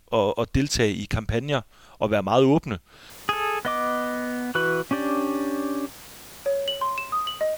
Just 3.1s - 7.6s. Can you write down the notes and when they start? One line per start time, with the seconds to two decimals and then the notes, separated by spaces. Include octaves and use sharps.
3.29 G#4 A4
3.65 B3 D#5 D6
4.55 E3 F#4 B4
4.91 C#4 D4 G4 D5
6.46 C#5
6.68 F#7
6.81 C6
6.98 E7
7.12 D#6
7.27 F#7
7.41 D#5